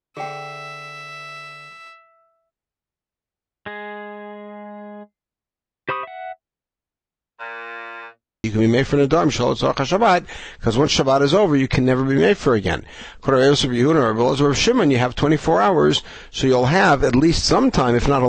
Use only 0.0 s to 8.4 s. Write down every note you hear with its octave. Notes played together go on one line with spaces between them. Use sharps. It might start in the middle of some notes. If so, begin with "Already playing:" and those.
D3 G#4 C5 E5 G5
G#3 G#4
G4 C5 B5 C#6 D#6
E5 F#5
A#2